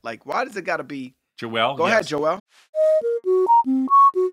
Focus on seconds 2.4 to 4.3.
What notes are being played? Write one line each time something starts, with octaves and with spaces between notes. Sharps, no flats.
D#5
A#4
F#4
A#5
C4
C#6
F#4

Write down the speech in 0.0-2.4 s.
Like, why does it got to be? Joelle. Go ahead, Joel.